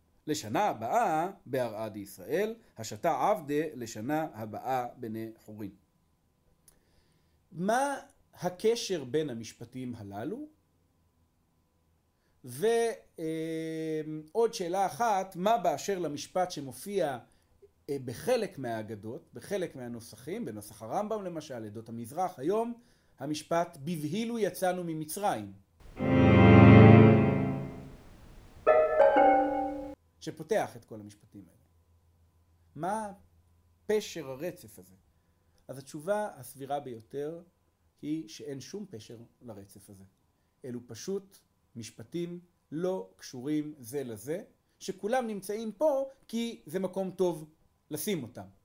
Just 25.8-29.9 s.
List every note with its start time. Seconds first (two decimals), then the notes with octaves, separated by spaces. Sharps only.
26.01 F2 A2 C#3 G3 A3 C4
28.67 A4 A#4 D#5 F5 F#5
29.00 C#5 G#5
29.16 D4 C5 G5 G#5